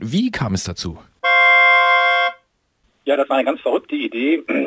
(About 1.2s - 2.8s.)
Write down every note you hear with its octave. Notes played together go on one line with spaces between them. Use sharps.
C5 F5 C6 C#6